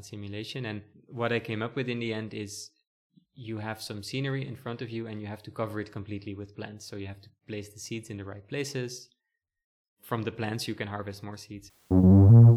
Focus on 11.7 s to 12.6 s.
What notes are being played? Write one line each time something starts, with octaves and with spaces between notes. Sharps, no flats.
F#2
F#2
G2
A#2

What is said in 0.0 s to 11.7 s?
simulation? And what I came up with in the end is you have some scenery in front of you and you have to cover it completely with plants. So you have to place the seeds in the right places. From the plants, you can harvest more seeds